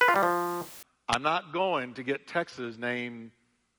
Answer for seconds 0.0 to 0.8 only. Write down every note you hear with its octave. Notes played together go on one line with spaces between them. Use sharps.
B4
F4
G3
F3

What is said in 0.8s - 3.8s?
I'm not going to get Texas named